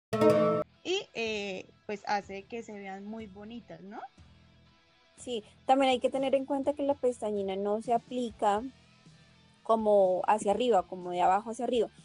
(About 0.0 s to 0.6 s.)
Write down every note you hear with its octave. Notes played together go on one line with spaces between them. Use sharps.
A3
D#4
E3